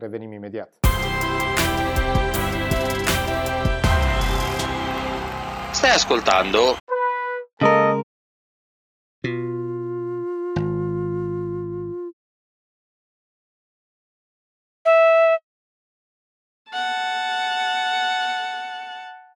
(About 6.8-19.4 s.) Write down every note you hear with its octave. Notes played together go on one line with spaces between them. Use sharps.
B4
C#3 G#3 A#3 A4 A#4 D#5
B2 F4
G#1
E5
F#5 A5